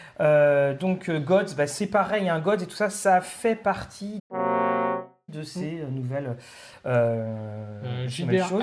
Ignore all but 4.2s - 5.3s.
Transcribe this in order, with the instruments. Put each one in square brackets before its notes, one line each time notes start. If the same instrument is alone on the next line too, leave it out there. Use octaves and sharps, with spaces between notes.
[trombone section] C3 F#3 A#3